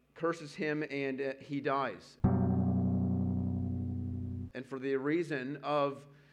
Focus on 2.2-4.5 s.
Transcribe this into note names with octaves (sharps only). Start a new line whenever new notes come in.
F#2 B2 F#3 G3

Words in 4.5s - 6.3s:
And for the reason of